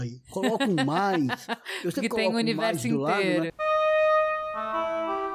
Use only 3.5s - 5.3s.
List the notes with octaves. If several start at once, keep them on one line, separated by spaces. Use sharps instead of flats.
D#5
A3
E4
G4